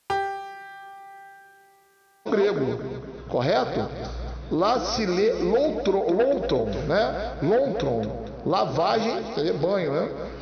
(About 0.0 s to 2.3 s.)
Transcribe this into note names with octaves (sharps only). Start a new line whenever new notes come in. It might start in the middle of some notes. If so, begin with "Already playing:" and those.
G4